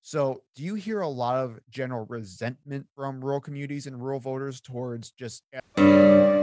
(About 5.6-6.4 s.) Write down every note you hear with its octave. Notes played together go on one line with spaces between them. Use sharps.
G2 C#3 D5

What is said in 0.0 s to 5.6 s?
So do you hear a lot of general resentment from rural communities and rural voters towards just